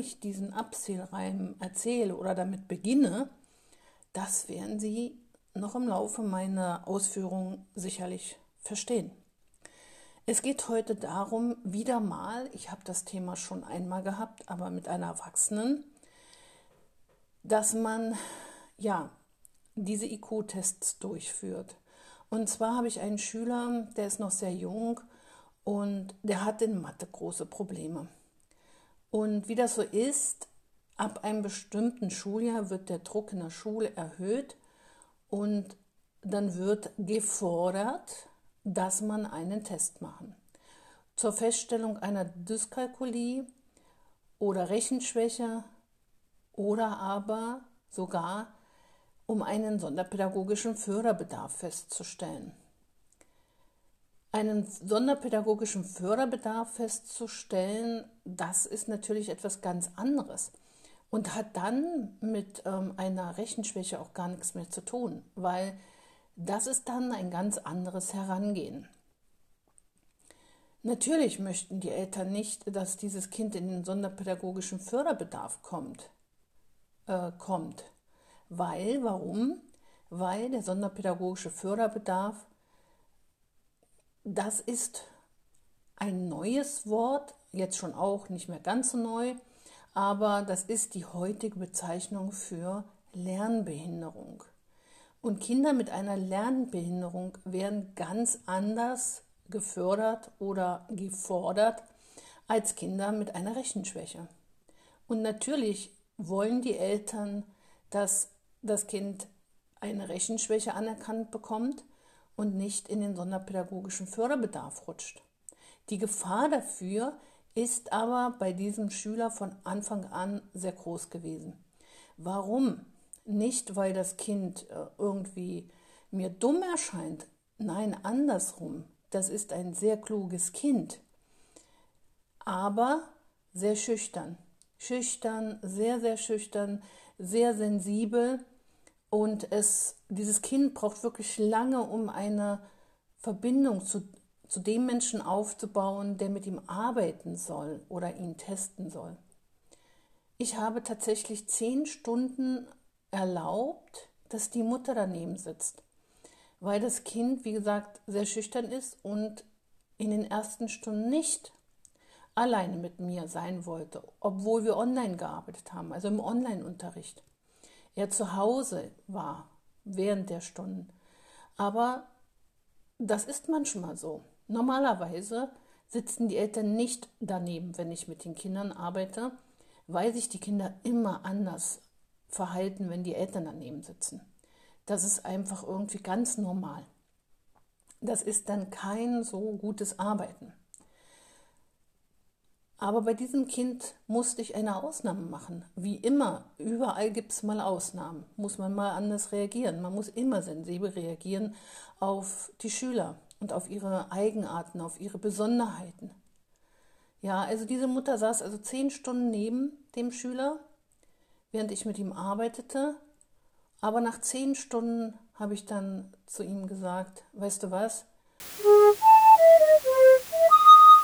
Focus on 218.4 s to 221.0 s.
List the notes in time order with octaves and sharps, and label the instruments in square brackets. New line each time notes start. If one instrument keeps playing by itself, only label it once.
[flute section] G#4
A5
E5
D#5
C5
E5
D#6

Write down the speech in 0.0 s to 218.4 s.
ich diesen Abzählreim erzähle oder damit beginne, das werden Sie noch im Laufe meiner Ausführungen sicherlich verstehen. Es geht heute darum, wieder mal, ich habe das Thema schon einmal gehabt, aber mit einer Erwachsenen, dass man ja diese IQ-Tests durchführt. Und zwar habe ich einen Schüler, der ist noch sehr jung und der hat in Mathe große Probleme. Und wie das so ist, ab einem bestimmten Schuljahr wird der Druck in der Schule erhöht und dann wird gefordert, dass man einen Test machen. Zur Feststellung einer Dyskalkulie oder Rechenschwäche oder aber sogar um einen sonderpädagogischen Förderbedarf festzustellen. Einen sonderpädagogischen Förderbedarf festzustellen, das ist natürlich etwas ganz anderes und hat dann mit ähm, einer Rechenschwäche auch gar nichts mehr zu tun, weil das ist dann ein ganz anderes Herangehen. Natürlich möchten die Eltern nicht, dass dieses Kind in den sonderpädagogischen Förderbedarf kommt. Äh, kommt. Weil, warum? Weil der sonderpädagogische Förderbedarf, das ist ein neues Wort, jetzt schon auch nicht mehr ganz so neu, aber das ist die heutige Bezeichnung für Lernbehinderung. Und Kinder mit einer Lernbehinderung werden ganz anders gefördert oder gefordert als Kinder mit einer Rechenschwäche. Und natürlich wollen die Eltern, dass das Kind eine Rechenschwäche anerkannt bekommt und nicht in den sonderpädagogischen Förderbedarf rutscht. Die Gefahr dafür ist aber bei diesem Schüler von Anfang an sehr groß gewesen. Warum? Nicht, weil das Kind äh, irgendwie mir dumm erscheint. Nein, andersrum. Das ist ein sehr kluges Kind. Aber sehr schüchtern. Schüchtern, sehr, sehr schüchtern, sehr sensibel. Und es, dieses Kind braucht wirklich lange, um eine Verbindung zu, zu dem Menschen aufzubauen, der mit ihm arbeiten soll oder ihn testen soll. Ich habe tatsächlich zehn Stunden erlaubt, dass die Mutter daneben sitzt, weil das Kind, wie gesagt, sehr schüchtern ist und in den ersten Stunden nicht alleine mit mir sein wollte, obwohl wir online gearbeitet haben, also im Online-Unterricht. Er zu Hause war während der Stunden. Aber das ist manchmal so. Normalerweise sitzen die Eltern nicht daneben, wenn ich mit den Kindern arbeite, weil sich die Kinder immer anders verhalten, wenn die Eltern daneben sitzen. Das ist einfach irgendwie ganz normal. Das ist dann kein so gutes Arbeiten. Aber bei diesem Kind musste ich eine Ausnahme machen. Wie immer, überall gibt es mal Ausnahmen. Muss man mal anders reagieren. Man muss immer sensibel reagieren auf die Schüler und auf ihre Eigenarten, auf ihre Besonderheiten. Ja, also diese Mutter saß also zehn Stunden neben dem Schüler während ich mit ihm arbeitete. Aber nach zehn Stunden habe ich dann zu ihm gesagt, weißt du was,